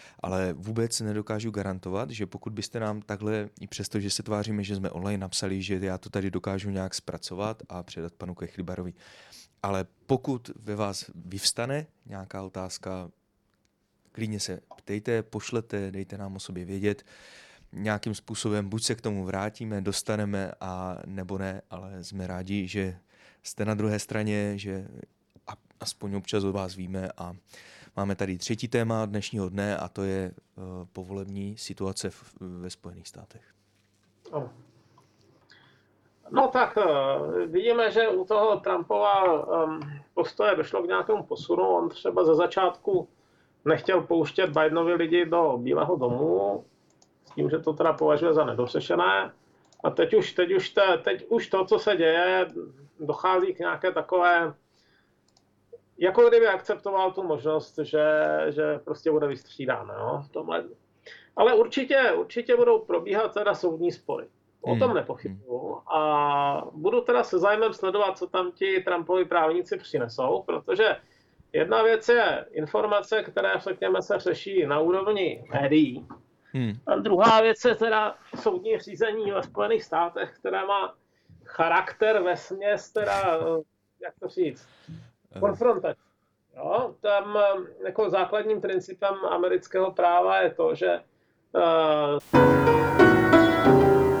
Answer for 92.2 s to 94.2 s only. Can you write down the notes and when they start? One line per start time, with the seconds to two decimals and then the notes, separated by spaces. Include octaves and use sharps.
92.33 F#1 E2 C#3 E3 B4
92.67 A#4
92.99 B1 A2 E3 F#4
93.33 E4
93.64 F1 E2 C#3 G4
93.81 G4